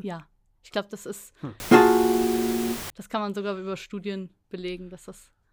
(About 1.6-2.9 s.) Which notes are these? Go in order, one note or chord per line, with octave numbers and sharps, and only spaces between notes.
A#3 F4 F#4 G#4 A5